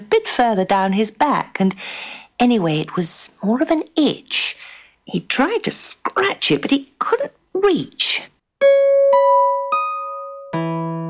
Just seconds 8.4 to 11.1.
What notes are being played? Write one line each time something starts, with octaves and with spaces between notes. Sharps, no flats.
C#5
B5
D#6
E3